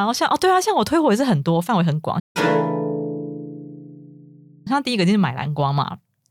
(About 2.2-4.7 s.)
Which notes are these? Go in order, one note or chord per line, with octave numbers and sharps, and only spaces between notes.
C#3 E3 A3 D4 A#4 B4